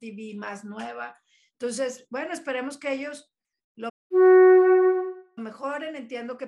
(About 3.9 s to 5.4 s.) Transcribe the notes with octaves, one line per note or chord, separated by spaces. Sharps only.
F#4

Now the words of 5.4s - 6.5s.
mejoren. Entiendo que